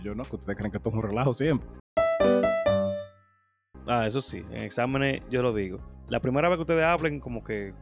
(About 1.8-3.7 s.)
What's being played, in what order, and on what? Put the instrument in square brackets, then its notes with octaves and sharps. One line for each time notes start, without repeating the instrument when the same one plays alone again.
[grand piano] E5
G3 B3 D5
E5
G2 D5